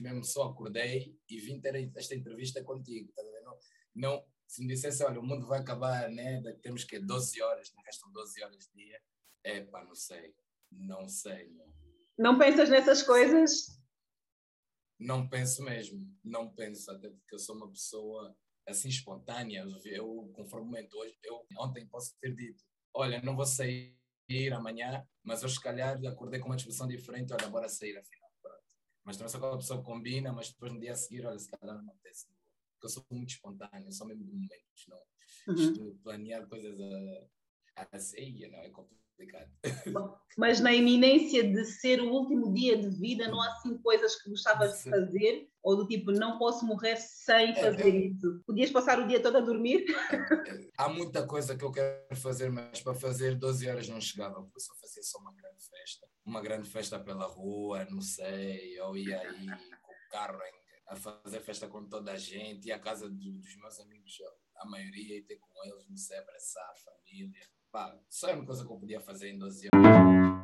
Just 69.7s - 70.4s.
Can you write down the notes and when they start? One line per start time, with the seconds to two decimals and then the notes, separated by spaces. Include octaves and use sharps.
69.73 G2
69.84 A2
69.95 F#2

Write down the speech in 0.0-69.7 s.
mesmo só acordei e vim ter esta entrevista contigo, tá não, não, se me dissesse, olha, o mundo vai acabar, né? Temos que 12 horas, não restam 12 horas de dia. É pá, não sei, não sei. Não. não pensas nessas coisas? Não penso mesmo, não penso, até porque eu sou uma pessoa assim espontânea. Eu, conforme o momento hoje, eu ontem posso ter dito: olha, não vou sair amanhã, mas hoje, se calhar, acordei com uma disposição diferente, olha, bora sair afinal. Pronto. Mas também sou aquela pessoa que combina, mas depois no dia a seguir, olha, se calhar não acontece. Porque eu sou muito espontâneo, sou mesmo de momentos, não. Uhum. planear coisas a, a não é complicado complicado. Mas na iminência de ser o último dia de vida, não há assim coisas que gostavas de fazer? Ou do tipo, não posso morrer sem é, fazer é, isso? Podias passar o dia todo a dormir? É, há muita coisa que eu quero fazer, mas para fazer 12 horas não chegava, eu fazia só uma grande festa. Uma grande festa pela rua, não sei, ou ia aí com o carro a fazer festa com toda a gente, e a casa do, dos meus amigos, a maioria, e ter com eles, não sei, abraçar a família pá, só é uma coisa que eu podia fazer em 12